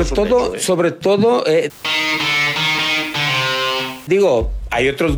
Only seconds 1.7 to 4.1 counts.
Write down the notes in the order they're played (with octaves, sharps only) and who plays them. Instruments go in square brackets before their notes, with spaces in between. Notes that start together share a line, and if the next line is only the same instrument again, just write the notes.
[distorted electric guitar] D#3
D3
D#3
D#3
D3
C3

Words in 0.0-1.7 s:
todo, hecho, ¿eh? sobre todo, eh,